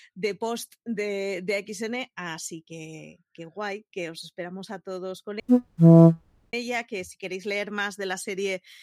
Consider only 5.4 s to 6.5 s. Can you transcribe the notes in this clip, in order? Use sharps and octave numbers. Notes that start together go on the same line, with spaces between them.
B3
E3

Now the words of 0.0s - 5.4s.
de post de, de XN, así que qué guay, que os esperamos a todos con